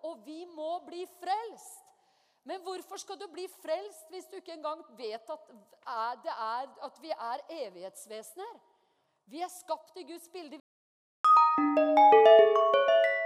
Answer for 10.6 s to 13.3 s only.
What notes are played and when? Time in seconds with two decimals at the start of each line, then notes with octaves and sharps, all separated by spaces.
11.24 D#6
11.37 A#5
11.58 D4
11.77 D#5
11.97 G#5
12.12 A4
12.26 E5
12.39 G#4
12.56 C#6
12.74 C#5
12.88 E5
13.04 B6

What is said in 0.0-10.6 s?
Og vi må bli frelst. Men hvorfor skal du bli frelst hvis du ikke engang vet at, er, at vi er evighetsvesener? Vi er skapt i Guds bilde.